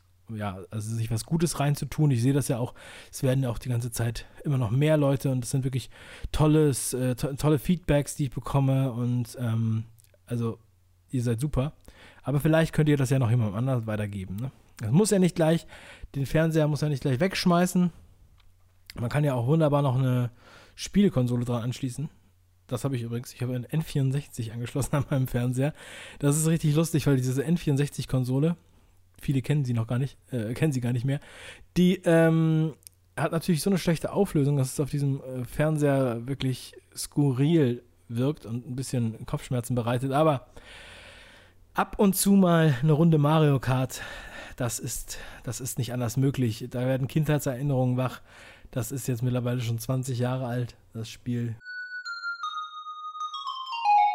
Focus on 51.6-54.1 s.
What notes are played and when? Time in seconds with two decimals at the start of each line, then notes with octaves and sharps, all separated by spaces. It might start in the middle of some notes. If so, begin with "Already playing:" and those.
Already playing: F#6
52.05 F6
52.43 D#6
53.20 D#6
53.34 C#6
53.47 C6
53.66 C6
53.72 A#5
53.85 G#5
53.98 F#5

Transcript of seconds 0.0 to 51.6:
ja, also sich was Gutes reinzutun. Ich sehe das ja auch, es werden ja auch die ganze Zeit immer noch mehr Leute und es sind wirklich tolles, äh, to tolle Feedbacks, die ich bekomme und ähm, also ihr seid super. Aber vielleicht könnt ihr das ja noch jemandem anders weitergeben. Ne? Das muss ja nicht gleich, den Fernseher muss ja nicht gleich wegschmeißen. Man kann ja auch wunderbar noch eine Spielekonsole dran anschließen. Das habe ich übrigens. Ich habe ein N64 angeschlossen an meinem Fernseher. Das ist richtig lustig, weil diese N64-Konsole, viele kennen sie noch gar nicht, äh, kennen sie gar nicht mehr, die ähm, hat natürlich so eine schlechte Auflösung, dass es auf diesem äh, Fernseher wirklich skurril wirkt und ein bisschen Kopfschmerzen bereitet. Aber ab und zu mal eine Runde Mario Kart, das ist, das ist nicht anders möglich. Da werden Kindheitserinnerungen wach. Das ist jetzt mittlerweile schon 20 Jahre alt, das Spiel.